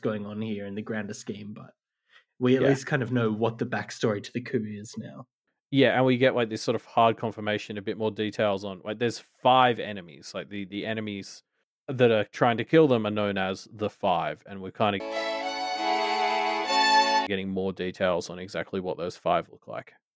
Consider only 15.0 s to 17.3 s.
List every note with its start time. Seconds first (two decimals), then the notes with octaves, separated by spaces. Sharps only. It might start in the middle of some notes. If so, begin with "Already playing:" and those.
Already playing: A3 C#4 E4 A4
15.13 E5
15.44 F#5
15.75 A3 E4 G#4
16.64 A3 C#4 F#4 A5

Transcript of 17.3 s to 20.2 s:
getting more details on exactly what those five look like